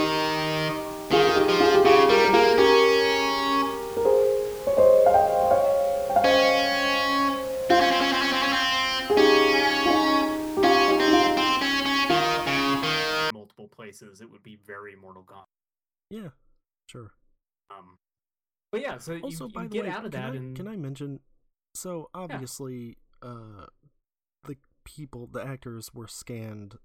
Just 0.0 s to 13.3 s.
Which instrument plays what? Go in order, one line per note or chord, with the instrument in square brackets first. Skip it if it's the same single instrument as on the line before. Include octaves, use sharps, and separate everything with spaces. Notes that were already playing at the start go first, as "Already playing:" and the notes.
Already playing: [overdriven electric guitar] D#3 [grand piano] D#4 G4
[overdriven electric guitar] D#3 [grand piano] F4 G#4
[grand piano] G#4
D#4 G4
[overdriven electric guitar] F3
[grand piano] F4 G#4
G4
[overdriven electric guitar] C#3 [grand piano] F4 G#4
[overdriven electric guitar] G3 [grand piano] G4 A#4
[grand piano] A#4
[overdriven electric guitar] A#3 [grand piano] F4 G#4
[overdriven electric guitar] C#4 [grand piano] G4 A#4
[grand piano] A#4
G#4 C5
C#5
C5 D#5
F5
D#5 G5
D#5
C#5 F5
G5
F5
[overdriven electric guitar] C#4 [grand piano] C5 D#5
[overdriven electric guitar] C4 [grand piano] F4
[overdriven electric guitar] C#4
C4
C#4
C4
C#4
C4
C#4
C4
[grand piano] G#4
[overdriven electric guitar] C#4 [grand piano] D#4 G4
[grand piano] F4
D#4
G4
[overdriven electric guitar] C#4 [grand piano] F4
[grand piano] D#4 G4
[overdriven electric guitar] C4
[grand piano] D#4
F4
[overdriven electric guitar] C4
C#4
C#4
[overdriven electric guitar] D#3 [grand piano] F4
[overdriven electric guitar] C#3
D#3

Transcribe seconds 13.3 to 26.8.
multiple places. It would be very Mortal Kombat. Yeah, sure. Um, but yeah, so Also, you, you by the get way, out of that I, and can I mention? So obviously, uh, the people, the actors were scanned